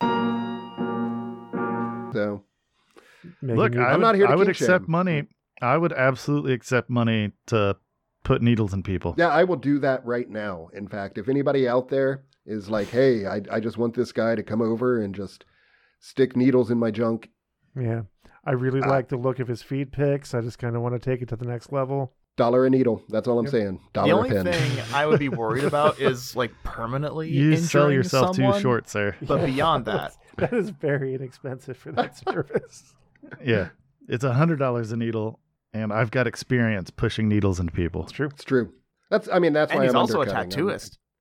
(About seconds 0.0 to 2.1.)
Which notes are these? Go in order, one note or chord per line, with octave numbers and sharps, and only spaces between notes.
A#2 F#3 A#3 A#5
A#2 F#3 A#3
A#2 F#3 A#3